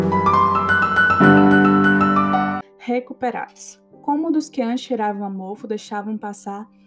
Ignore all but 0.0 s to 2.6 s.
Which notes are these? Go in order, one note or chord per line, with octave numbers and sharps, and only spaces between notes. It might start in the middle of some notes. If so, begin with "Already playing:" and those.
Already playing: F#2 E3 G3
B5
D6
C6
E6
F#6
E6
F#6
E6
G2 D3 G3 B3 F#6
E6
F#6
E6
F#6
E6
D6
F#5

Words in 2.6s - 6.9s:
recuperados. Cômodos que antes cheiravam a mofo deixavam passar